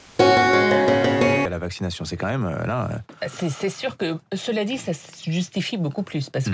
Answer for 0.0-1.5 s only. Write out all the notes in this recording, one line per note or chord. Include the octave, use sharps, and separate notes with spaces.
C#4 F#4
C#4
G#3
C#3
C#3
C#3
C#4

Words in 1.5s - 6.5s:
à la vaccination. C'est quand même euh, là. Euh, c'est sûr que cela dit, ça se justifie beaucoup plus parce hmm.